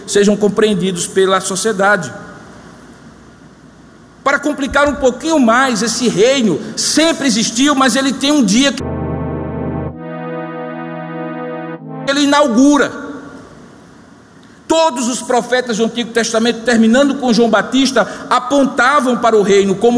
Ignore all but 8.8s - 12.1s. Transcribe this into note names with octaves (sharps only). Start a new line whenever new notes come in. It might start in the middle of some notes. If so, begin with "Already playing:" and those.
Already playing: E2 C3 D#3 A3
E3 B3 D#4
D#3 A3 C4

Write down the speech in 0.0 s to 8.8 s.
sejam compreendidos pela sociedade. Para complicar um pouquinho mais, esse reino sempre existiu, mas ele tem um dia que